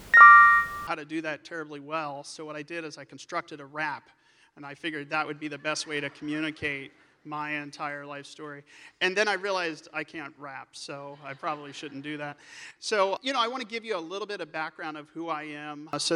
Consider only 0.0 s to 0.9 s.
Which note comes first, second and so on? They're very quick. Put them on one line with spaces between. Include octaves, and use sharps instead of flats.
A#6 F6 D6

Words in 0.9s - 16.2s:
how to do that terribly well. So what I did is I constructed a rap, and I figured that would be the best way to communicate my entire life story. And then I realized I can't rap, so I probably shouldn't do that. So, you know, I want to give you a little bit of background of who I am uh, so